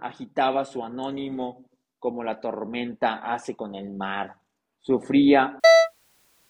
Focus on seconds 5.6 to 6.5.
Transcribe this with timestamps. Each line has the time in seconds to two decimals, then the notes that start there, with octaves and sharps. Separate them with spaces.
5.64 E5